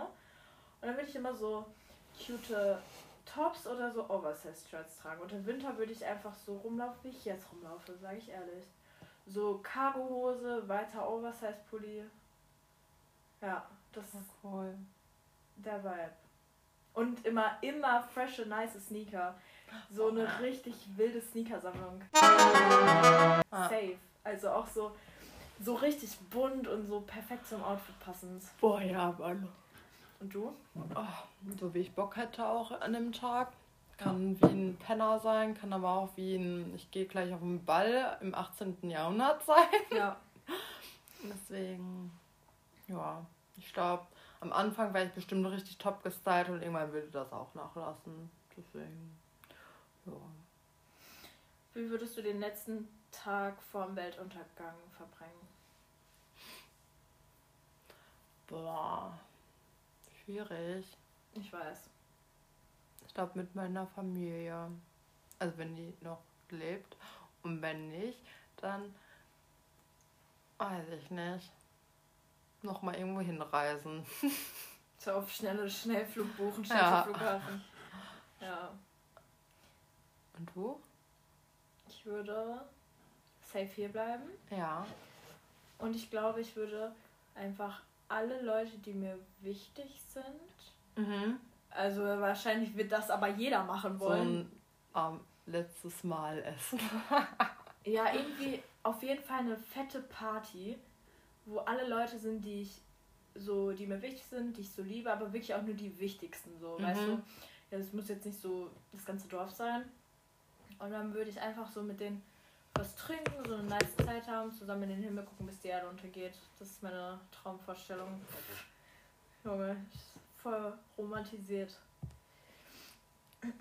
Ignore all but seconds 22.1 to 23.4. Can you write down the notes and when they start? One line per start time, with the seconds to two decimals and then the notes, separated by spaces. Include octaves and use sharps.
22.15 D#4
22.22 G#3 C#4 E4
22.38 B3 D#4
22.54 G3 C#4
22.70 B3
22.86 E3 C#4
23.03 B3
23.18 C#4